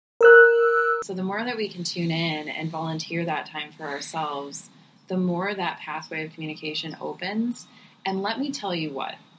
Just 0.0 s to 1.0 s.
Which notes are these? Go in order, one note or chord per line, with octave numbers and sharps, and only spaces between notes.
A#4 E6 F#6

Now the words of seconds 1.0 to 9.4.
So, the more that we can tune in and volunteer that time for ourselves, the more that pathway of communication opens. And let me tell you what,